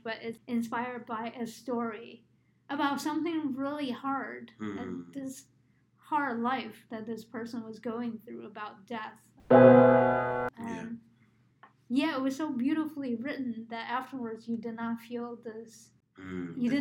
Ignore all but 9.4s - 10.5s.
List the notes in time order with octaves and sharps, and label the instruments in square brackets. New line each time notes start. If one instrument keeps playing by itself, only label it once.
[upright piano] B2 B3 [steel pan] C5 E5 G#5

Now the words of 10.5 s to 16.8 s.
And yeah. it was so beautifully written that afterwards you did not feel this, Mm, You the